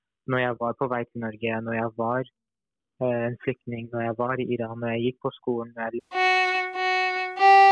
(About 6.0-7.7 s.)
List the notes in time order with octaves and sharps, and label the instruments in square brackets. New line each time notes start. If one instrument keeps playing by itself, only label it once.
[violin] F#4
F#4
G4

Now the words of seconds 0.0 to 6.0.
Når jeg var på vei til Norge, når jeg var eh, en flyktning, når jeg var i Iran, når jeg gikk på skolen, når jeg